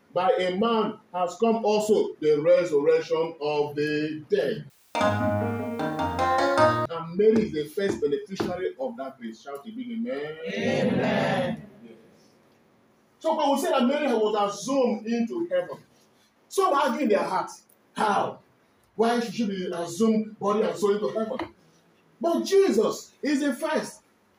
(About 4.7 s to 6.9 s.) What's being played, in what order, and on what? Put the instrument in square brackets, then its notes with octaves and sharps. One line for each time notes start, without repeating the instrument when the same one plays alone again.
[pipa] A#3
[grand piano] G#2 [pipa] G#3
[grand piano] G#2
A#3
A#3
[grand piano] D#3 [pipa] G3
[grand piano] F2 [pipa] A#3
[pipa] C4 [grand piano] F4
[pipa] C#4 [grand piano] F4
[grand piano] A#2 [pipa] D#4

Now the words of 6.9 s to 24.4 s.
And Mary is the first beneficiary of that grace. Shout a big amen. Amen. Yes. So when we say that Mary was assumed into heaven, some argue in their heart, how? Why should she be assumed body and soul into heaven? But Jesus is the first,